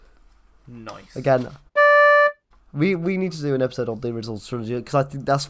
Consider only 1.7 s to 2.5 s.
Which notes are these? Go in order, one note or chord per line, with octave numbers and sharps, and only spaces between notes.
D5